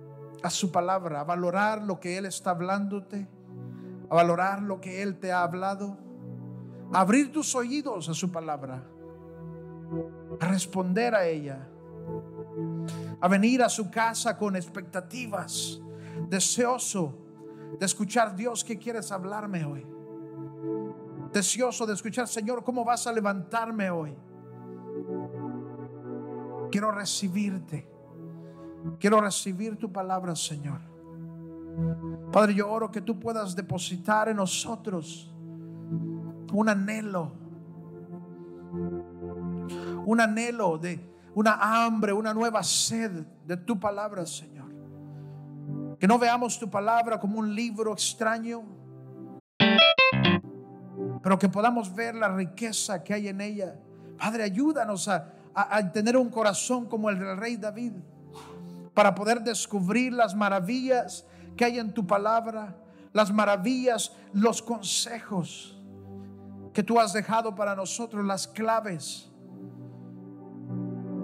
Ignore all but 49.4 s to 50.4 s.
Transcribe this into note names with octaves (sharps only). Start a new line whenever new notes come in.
G3 A3
D5 E5
C5
C2
G2 F3